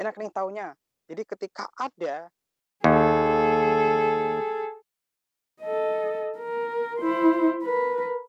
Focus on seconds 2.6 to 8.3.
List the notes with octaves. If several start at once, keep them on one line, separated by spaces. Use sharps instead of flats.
D#2 G#4 A4
A4 D#5
A#4
E4 C5
A#4 B4